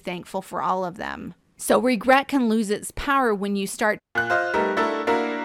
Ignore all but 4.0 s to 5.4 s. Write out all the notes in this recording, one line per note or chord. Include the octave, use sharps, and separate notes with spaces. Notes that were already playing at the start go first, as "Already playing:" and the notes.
A#2 F#6
F4 C5 D#5 F5
G3 A3 B3 D#4 A#4
A3 D4 E4 F#4 A4 A#4
A#3 D4 E4 F#4 A#4